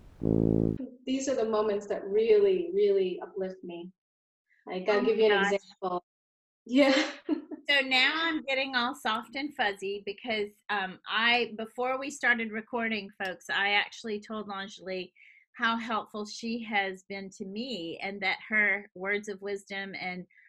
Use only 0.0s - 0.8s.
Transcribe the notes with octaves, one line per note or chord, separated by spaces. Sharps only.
A1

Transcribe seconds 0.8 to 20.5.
these are the moments that really really uplift me. Like I'll oh give you an gosh. example. Yeah. so now I'm getting all soft and fuzzy because um, I, before we started recording, folks, I actually told Anjali how helpful she has been to me and that her words of wisdom and